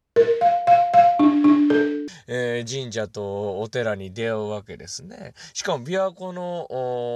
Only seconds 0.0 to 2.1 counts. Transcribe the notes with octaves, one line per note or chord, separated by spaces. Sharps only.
A#4
F5
F5
F5
D4
D4
A4